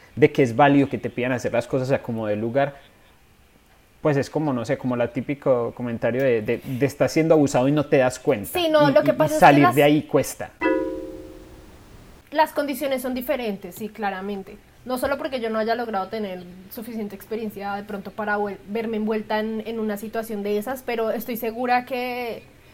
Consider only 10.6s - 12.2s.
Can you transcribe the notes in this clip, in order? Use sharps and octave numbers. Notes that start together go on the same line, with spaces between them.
D#4 E4 F#4 A4 C5